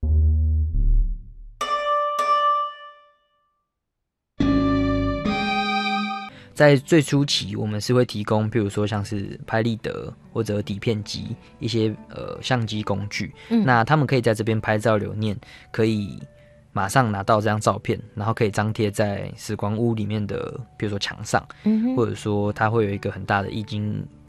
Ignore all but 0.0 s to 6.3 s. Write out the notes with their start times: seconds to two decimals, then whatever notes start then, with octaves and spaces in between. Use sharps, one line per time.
0.03 D#2
0.73 D1
1.61 D5
2.19 D5
4.40 G#1 F#3 C#4 D5
5.25 G#3 G5 D#6